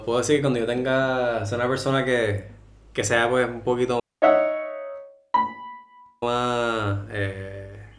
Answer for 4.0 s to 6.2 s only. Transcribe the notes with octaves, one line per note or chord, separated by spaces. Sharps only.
D#4 C#5 E5 F#5
B5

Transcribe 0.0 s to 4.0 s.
puedo decir que cuando yo tenga, sea una persona que, que sea pues un poquito